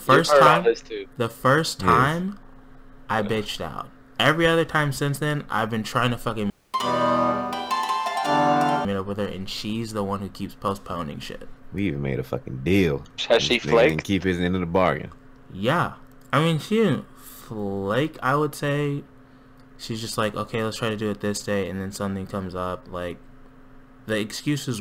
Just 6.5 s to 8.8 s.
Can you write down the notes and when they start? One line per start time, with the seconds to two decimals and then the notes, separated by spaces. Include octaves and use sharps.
6.74 C6
6.80 E2 B2 G3 B3 B5 D6
7.53 G5 B5
7.71 A5 C6
7.83 B5
7.89 A5 C6
8.06 F5 A5
8.17 G5
8.24 E2 D3 G3 D4 D5 F5
8.61 F5
8.69 G5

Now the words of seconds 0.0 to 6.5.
first time, the first Yes. time, I bitched out. Every other time since then, I've been trying to fucking